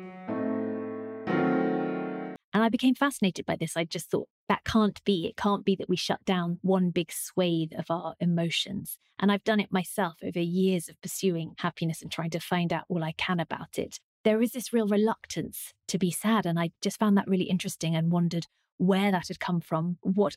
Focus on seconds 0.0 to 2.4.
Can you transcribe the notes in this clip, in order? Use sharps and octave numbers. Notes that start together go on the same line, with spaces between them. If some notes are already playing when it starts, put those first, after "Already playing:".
Already playing: F#3
A2 A3 C4 D#4
D#3 F#3 A3 C4 F4